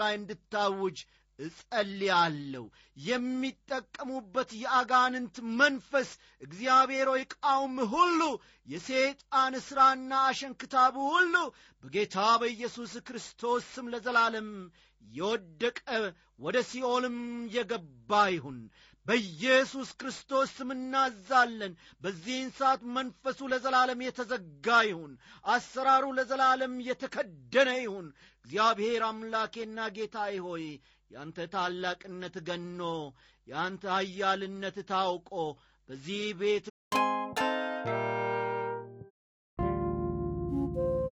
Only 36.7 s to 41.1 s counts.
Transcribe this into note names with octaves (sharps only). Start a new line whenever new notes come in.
G#3 C4 G#5 C6
C4 D#4 A4 F5 A5
A#2 G3 A#4 E5
A1 D2 G3 F4
C#4
C5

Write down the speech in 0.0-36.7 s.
ላይ እንድታውጅ እጸልያለሁ። የሚጠቀሙበት የአጋንንት መንፈስ እግዚአብሔር ሆይ ቃውም ሁሉ የሰይጣን ሥራና አሸንክታቡ ሁሉ በጌታ በኢየሱስ ክርስቶስ ስም ለዘላለም የወደቀ ወደ ሲኦልም የገባ ይሁን። በኢየሱስ ክርስቶስ ስም እናዛለን። በዚህን ሰዓት መንፈሱ ለዘላለም የተዘጋ ይሁን። አሰራሩ ለዘላለም የተከደነ ይሁን። እግዚአብሔር አምላኬና ጌታዬ ሆይ ያንተ ታላቅነት ገኖ ያንተ ኃያልነት ታውቆ በዚህ ቤት